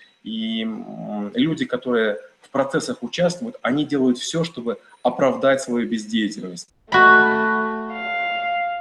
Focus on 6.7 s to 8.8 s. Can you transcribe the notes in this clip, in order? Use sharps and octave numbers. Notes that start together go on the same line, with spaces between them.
A3 F#4 B5
F5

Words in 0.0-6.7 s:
и люди, которые в процессах участвуют, они делают все, чтобы оправдать свою бездеятельность.